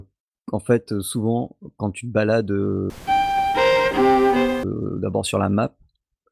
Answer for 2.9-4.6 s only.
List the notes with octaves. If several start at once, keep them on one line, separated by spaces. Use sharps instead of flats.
G5
A#4 C5
C4 G4
B3 C5